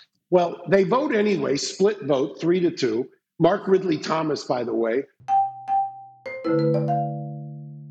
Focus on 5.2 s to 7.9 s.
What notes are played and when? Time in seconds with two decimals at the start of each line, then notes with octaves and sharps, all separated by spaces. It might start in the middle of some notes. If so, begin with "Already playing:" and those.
Already playing: B2
5.28 G5
5.68 G5
6.26 C5
6.44 D3 A3 E4 B4
6.59 B4
6.74 D5
6.88 F5